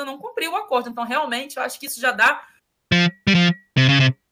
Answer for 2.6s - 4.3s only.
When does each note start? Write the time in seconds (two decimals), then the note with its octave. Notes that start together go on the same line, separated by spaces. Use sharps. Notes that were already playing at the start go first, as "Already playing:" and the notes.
2.92 F3
3.27 G3
3.35 F3
3.77 C3
3.89 C#3
4.00 C3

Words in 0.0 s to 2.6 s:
não cumpriu o acordo. Então, realmente, eu acho que isso já dá